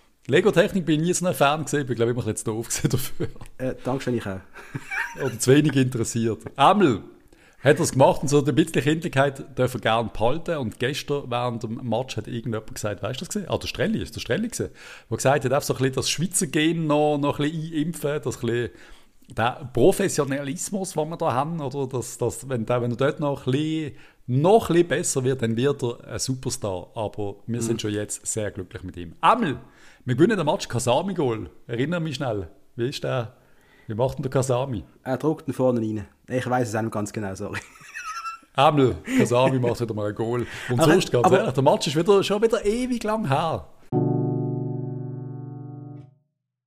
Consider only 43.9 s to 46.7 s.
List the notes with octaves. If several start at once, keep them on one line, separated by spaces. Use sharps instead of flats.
B2 D3 F3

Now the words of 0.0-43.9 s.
Lego-Technik bin ich nie so ein Fan gesehen, bin glaube ich immer jetzt doof dafür. Äh, Dankeschön, ich auch. oder zu wenig interessiert. Amel, hat er es gemacht und so eine bisschen Kindlichkeit dürfen gerne behalten. Und gestern während dem Match hat irgendjemand gesagt, weißt du das gesehen? Ah, der Strelli, ist der Strelli gesehen, der gesagt hat, einfach so ein bisschen das Schweizer Gen noch, noch ein bisschen einimpfen, das ein bisschen der Professionalismus, den wir da haben, oder das, das, wenn, der, wenn er dort noch ein, bisschen, noch ein bisschen besser wird, dann wird er ein Superstar. Aber wir mhm. sind schon jetzt sehr glücklich mit ihm. Amel, wir gewinnen den Match Kasami-Goal. Erinnere mich schnell. Wie ist der? Wie macht denn der Kasami? Er druckt ihn vorne rein. Ich weiß es auch nicht ganz genau, sorry. Amel, Kasami macht wieder mal ein Goal. Und aber, sonst, ganz aber, ehrlich, der Match ist wieder, schon wieder ewig lang her.